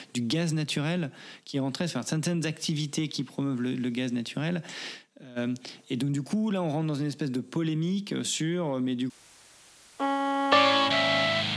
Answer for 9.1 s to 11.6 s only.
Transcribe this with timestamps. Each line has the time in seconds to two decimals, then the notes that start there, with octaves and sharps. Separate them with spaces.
10.00 C#4
10.52 A2 C#5 D5
10.91 D#2 G#2 E5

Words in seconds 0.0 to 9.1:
gaz naturel qui rentraient, enfin, certaines activités qui promeuvent le, gaz naturel. Euh, et donc, du coup, là, on rentre dans une espèce de polémique sur, mais du